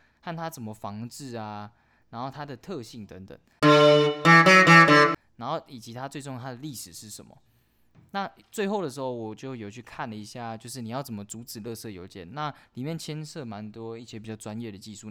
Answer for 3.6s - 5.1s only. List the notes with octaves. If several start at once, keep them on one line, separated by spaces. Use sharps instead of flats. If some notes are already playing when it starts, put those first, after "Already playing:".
D3
E3
F#3
E3
D3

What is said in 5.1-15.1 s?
然后以及它最终它的历史是什么。那最后的时候，我就有去看了一下，就是你要怎么阻止垃圾邮件。那里面牵涉蛮多一些比较专业的技术。